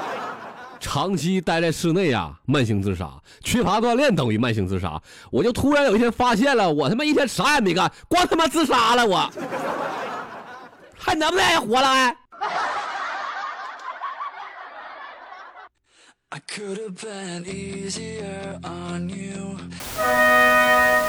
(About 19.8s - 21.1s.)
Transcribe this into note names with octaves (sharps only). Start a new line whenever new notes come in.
B3 D#5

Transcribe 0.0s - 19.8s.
长期待在室内啊，慢性自杀，缺乏锻炼等于慢性自杀。我就突然有一天发现了，我他妈一天啥也没干，光他妈自杀了，我还能不能活了？？I could have been easier on you.